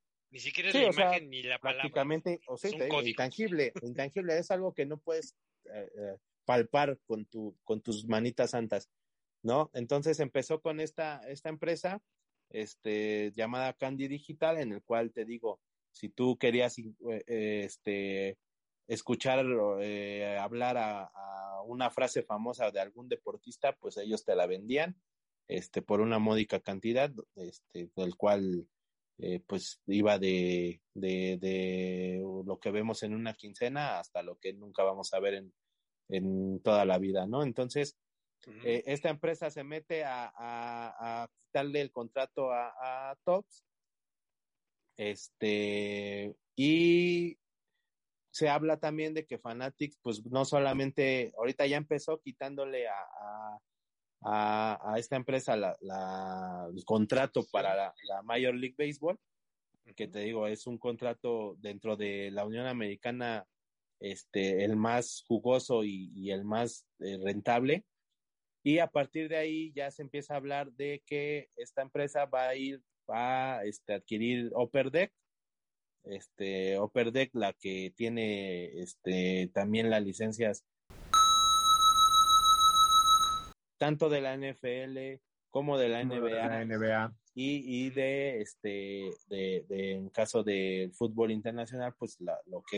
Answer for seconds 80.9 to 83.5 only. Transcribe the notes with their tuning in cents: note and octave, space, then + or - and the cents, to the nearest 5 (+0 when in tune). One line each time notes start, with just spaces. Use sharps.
E6 -25